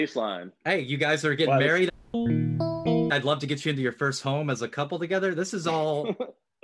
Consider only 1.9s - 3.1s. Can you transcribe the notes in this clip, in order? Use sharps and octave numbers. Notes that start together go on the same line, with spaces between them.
A#3
A#2 D#3
E4
E3 A#3 E4